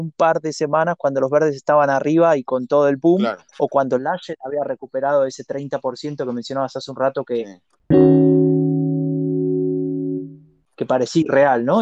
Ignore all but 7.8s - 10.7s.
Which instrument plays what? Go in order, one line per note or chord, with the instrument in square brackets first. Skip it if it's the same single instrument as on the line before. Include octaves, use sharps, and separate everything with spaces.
[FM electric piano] D#3 C#4 F#4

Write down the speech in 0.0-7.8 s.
un par de semanas cuando los verdes estaban arriba y con todo el boom, o cuando Laschet había recuperado ese 30% que mencionabas hace un rato que,